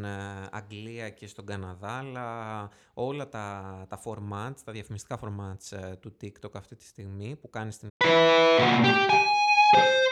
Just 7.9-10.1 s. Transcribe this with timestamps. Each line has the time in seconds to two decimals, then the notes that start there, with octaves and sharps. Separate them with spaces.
8.01 E4 B4
8.58 A#2 F#4
8.84 G4
9.09 G#5
9.74 C5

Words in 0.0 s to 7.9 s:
ε, Αγγλία και στον Καναδά, αλλά όλα τα, τα formats, τα διαφημιστικά formats ε, του TikTok αυτή τη στιγμή που κάνει στην